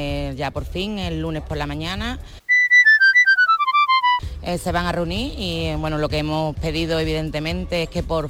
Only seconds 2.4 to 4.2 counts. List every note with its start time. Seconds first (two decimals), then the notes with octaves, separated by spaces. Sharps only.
2.49 B6
2.70 B6
2.85 A6
3.00 G6
3.14 B6
3.26 G6
3.37 F#6
3.48 E6
3.59 D6
3.66 C6
3.73 D6
3.88 C6
4.02 B5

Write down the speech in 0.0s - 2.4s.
ya por fin, el lunes por la mañana,